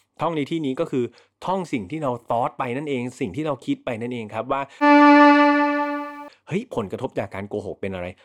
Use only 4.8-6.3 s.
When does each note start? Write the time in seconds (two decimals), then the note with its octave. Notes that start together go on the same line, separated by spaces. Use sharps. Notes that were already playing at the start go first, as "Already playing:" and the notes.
Already playing: D4